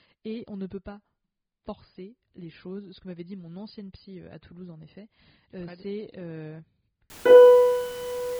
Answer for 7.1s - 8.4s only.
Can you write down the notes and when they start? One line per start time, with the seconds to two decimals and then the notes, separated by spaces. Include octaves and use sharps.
7.25 B4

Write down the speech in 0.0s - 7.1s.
et on ne peut pas forcer les choses. Ce que m'avait dit mon ancienne psy euh, à Toulouse, en effet, euh, c'est euh,